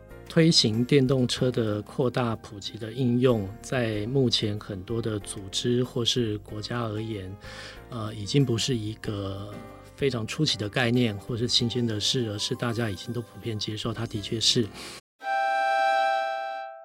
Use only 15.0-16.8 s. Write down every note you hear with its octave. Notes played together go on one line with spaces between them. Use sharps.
E5 G5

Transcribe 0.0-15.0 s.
推行电动车的扩大普及的应用，在目前很多的组织或是国家而言，呃，已经不是一个非常初期的概念或是新鲜的事，而是大家已经都普遍接受，它的确是